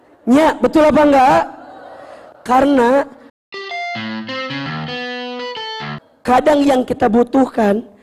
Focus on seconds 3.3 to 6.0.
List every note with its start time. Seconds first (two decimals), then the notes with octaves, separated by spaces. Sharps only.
3.54 G4
3.71 F5
3.95 A2
4.29 C4
4.50 C#3
4.65 D#2
4.88 B3
5.39 B4
5.57 A4
5.80 D2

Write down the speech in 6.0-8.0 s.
kadang yang kita butuhkan